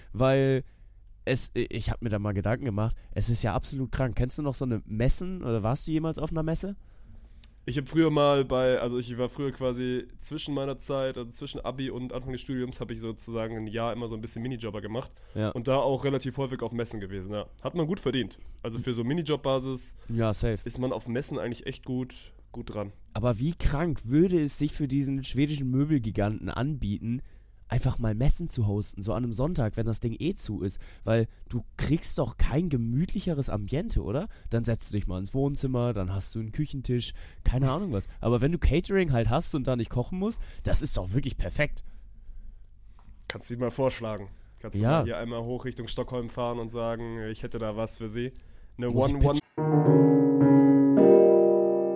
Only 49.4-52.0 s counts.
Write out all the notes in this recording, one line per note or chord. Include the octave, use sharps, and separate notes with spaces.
D#3
D3
C#3 D4 F#4 A#4
C#3
G3 F4 A#4 D#5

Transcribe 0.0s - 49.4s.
weil es, ich habe mir da mal Gedanken gemacht, es ist ja absolut krank. Kennst du noch so eine Messen oder warst du jemals auf einer Messe? Ich habe früher mal bei, also ich war früher quasi zwischen meiner Zeit, also zwischen Abi und Anfang des Studiums, habe ich sozusagen ein Jahr immer so ein bisschen Minijobber gemacht Ja. und da auch relativ häufig auf Messen gewesen. Ja. Hat man gut verdient. Also für so Minijob-Basis Ja, ist man auf Messen eigentlich echt gut, gut dran. Aber wie krank würde es sich für diesen schwedischen Möbelgiganten anbieten, einfach mal Messen zu hosten, so an einem Sonntag, wenn das Ding eh zu ist? Weil du kriegst doch kein gemütlicheres Ambiente, oder? Dann setzt du dich mal ins Wohnzimmer, dann hast du einen Küchentisch, keine Ahnung was. Aber wenn du Catering halt hast und da nicht kochen musst, das ist doch wirklich perfekt. Kannst du ihm mal vorschlagen. Kannst Ja. du mal hier einmal hoch Richtung Stockholm fahren und sagen, ich hätte da was für sie. Eine One, One.